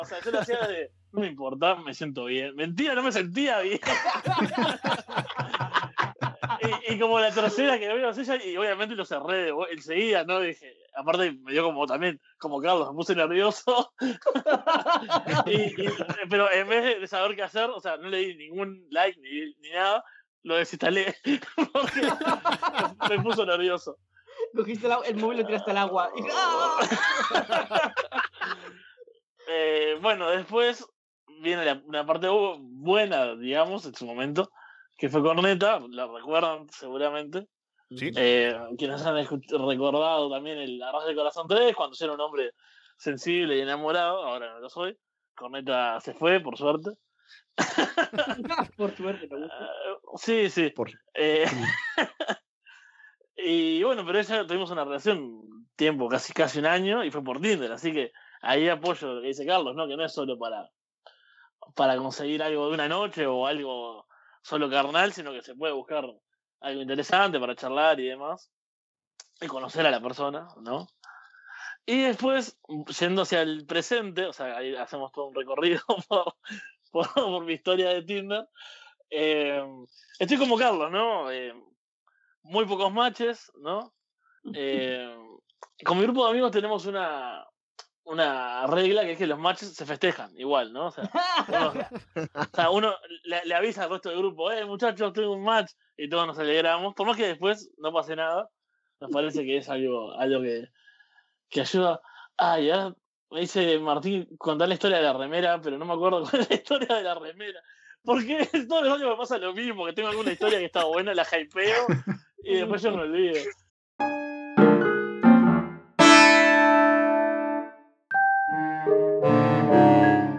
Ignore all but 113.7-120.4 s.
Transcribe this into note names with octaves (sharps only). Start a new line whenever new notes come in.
D4 G#5
D3 F3 G#3 A3 F4 A#4
G#4 F#6
F3 A#3 C4 C#4
E2 F3
A3 D4 E4
G5 G6
D#3
G#4 A4 D#5
A#2 D3 D#3 D4 C5
G#2 C#3 G#3 D4 F4 A4 D5
G#6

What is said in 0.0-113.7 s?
O sea, yo lo hacía de, no me importa, me siento bien. Mentira, no me sentía bien. y, y como la tercera que veo ella, y obviamente lo cerré de- enseguida, ¿no? Dije, aparte me dio como también, como Carlos, me puse nervioso. Y- y- pero en vez de saber qué hacer, o sea, no le di ningún like ni, ni nada, lo desinstalé porque me puso nervioso. Cogiste el, el móvil y lo tiraste al agua. Y- ¡Ah! Eh, bueno, después viene la, una parte bu- buena, digamos, en su momento, que fue Corneta, la recuerdan seguramente. Sí. Eh, quienes han recordado también el Arras del Corazón 3, cuando yo era un hombre sensible y enamorado, ahora no lo soy. Corneta se fue, por suerte. Por suerte, me gusta. Eh, sí, sí. Por- Eh, y bueno, pero ella tuvimos una relación tiempo, casi casi un año, y fue por Tinder, así que ahí apoyo lo que dice Carlos, ¿no? Que no es solo para, para conseguir algo de una noche o algo solo carnal, sino que se puede buscar algo interesante para charlar y demás. Y conocer a la persona, ¿no? Y después, yendo hacia el presente, o sea, ahí hacemos todo un recorrido por, por, por mi historia de Tinder. Eh, estoy como Carlos, ¿no? Eh, muy pocos matches, ¿no? Eh, con mi grupo de amigos tenemos una, una regla que es que los matches se festejan igual, ¿no? O sea, uno, o sea, uno le, le avisa al resto del grupo, eh, muchachos, tengo un match, y todos nos alegramos, por más que después no pase nada, nos parece que es algo, algo que, que ayuda. Ah, ya me dice Martín contar la historia de la remera, pero no me acuerdo cuál es la historia de la remera. Porque todos los años me pasa lo mismo, que tengo alguna historia que está buena, la hypeo y después yo me olvido.